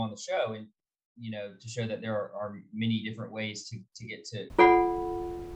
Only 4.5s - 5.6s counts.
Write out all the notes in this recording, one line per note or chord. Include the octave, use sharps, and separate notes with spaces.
F4 A4 D5 F#5 B5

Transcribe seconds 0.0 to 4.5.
on the show and you know to show that there are, are many different ways to to get to